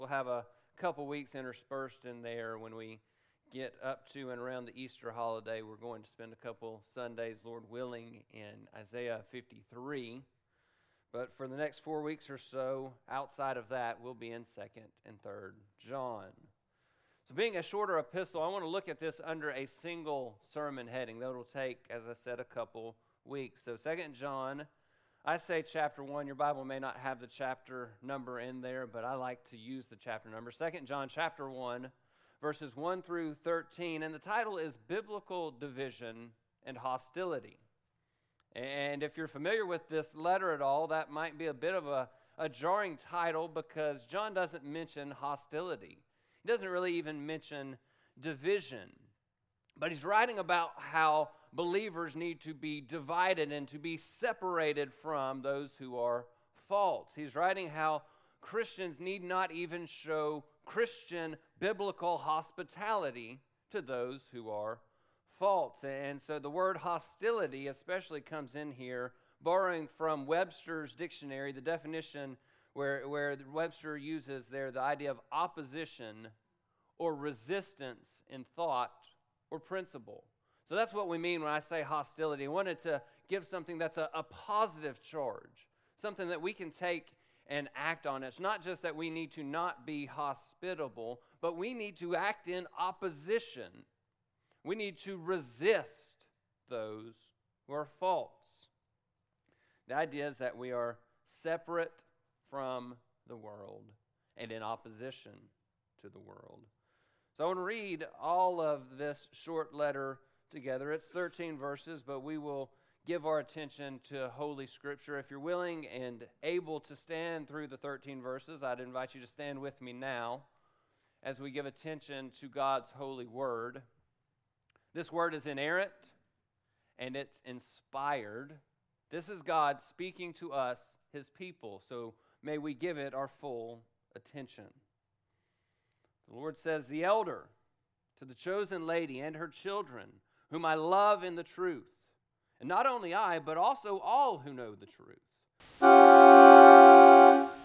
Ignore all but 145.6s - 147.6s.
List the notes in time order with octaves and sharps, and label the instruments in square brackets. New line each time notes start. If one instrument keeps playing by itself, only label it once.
[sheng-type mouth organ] C#4 F4 G4 F#5